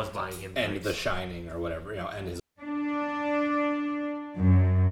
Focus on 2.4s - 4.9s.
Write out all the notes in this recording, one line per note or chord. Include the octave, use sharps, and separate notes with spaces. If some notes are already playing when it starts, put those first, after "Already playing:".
D4
F#2